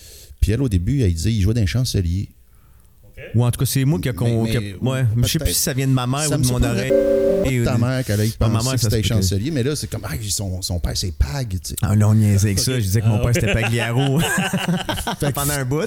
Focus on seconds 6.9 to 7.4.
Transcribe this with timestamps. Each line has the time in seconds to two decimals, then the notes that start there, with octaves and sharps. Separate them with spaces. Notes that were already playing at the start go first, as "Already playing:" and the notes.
Already playing: A#3 D4 G4 C5 C#5
7.28 F#3 D5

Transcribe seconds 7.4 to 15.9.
pas de ta de- mère qu'elle ait Ah, ma pensé mère, que c'était chancelier. Mais là, c'est comme, ah, son, son père, c'est Pag. tu sais. Ah, là, on niaisait avec ça. Je disais que mon père, c'était Pagliaro. Pendant un bout.